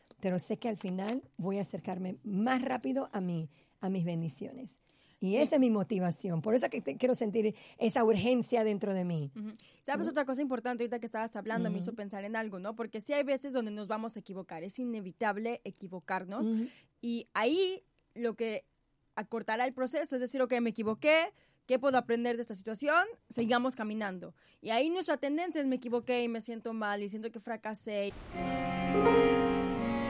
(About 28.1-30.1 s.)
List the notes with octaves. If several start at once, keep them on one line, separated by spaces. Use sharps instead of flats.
C#3 F#3 C4 F4
G#4
A#4
A#2 G#3 C#4